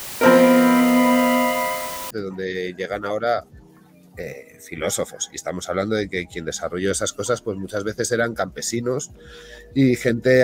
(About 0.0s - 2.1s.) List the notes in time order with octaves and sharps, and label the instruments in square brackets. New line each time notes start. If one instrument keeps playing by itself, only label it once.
[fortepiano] F3 C4 A#4 [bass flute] B3 [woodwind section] D#5 F5 B5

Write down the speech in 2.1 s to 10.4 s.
de donde llegan ahora eh, filósofos. Y estamos hablando de que quien desarrolló esas cosas, pues muchas veces eran campesinos y gente